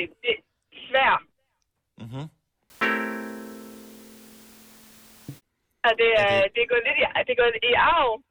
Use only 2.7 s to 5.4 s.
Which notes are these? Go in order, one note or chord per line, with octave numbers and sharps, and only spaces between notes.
A3 C4 E4 G4 A#4 C#5